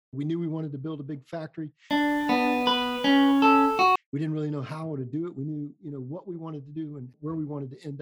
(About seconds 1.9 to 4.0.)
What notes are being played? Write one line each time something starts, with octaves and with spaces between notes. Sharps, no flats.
D4
B3
B4
C#4
A4
F#4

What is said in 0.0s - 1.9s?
we knew we wanted to build a big factory.